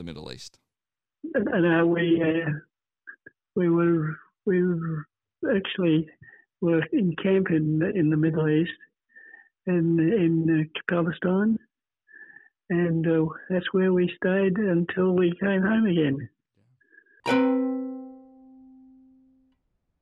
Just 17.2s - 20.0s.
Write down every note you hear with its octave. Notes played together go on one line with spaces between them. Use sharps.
C4 B4 G5 A#5